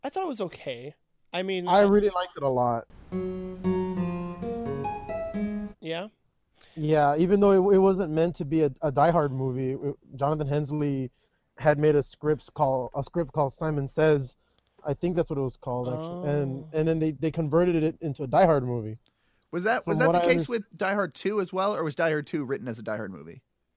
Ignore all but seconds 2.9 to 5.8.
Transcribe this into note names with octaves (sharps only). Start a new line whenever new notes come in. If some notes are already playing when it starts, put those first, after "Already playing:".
F#3
F#3
F3
A#3
C#3
G#5
E5
G#3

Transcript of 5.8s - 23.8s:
yeah. Yeah, even though it, it wasn't meant to be a, a Die Hard movie, it- Jonathan Hensleigh had made a script called a script called Simon Says. I think that's what it was called actually, and and then they, they converted it into a Die Hard movie. Was that was that the I case with Die Hard Two as well, or was Die Hard Two written as a Die Hard movie?